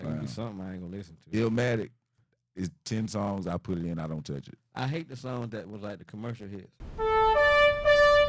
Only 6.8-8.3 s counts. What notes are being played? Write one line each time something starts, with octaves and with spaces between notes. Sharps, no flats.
A4
D5
D5